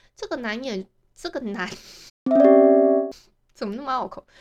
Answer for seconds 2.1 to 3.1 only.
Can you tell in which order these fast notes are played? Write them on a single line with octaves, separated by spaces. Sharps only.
C4 E5 C#4 D5 G4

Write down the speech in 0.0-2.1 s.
这个男友，这个男